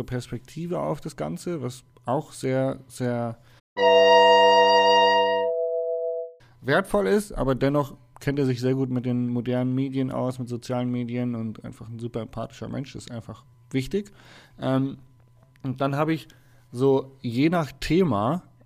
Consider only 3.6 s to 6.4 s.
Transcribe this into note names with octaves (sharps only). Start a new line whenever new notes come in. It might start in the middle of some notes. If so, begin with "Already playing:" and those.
G2 B4 E5 A#5